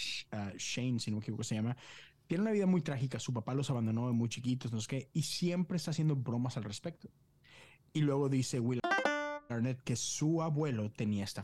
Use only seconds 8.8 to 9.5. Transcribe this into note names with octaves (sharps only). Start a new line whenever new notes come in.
F4
G4
C5
D4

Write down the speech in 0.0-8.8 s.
uh, Shane, si no me equivoco, se llama, tiene una vida muy trágica, su papá los abandonó muy chiquitos, no sé qué, y siempre está haciendo bromas al respecto. Y luego dice Will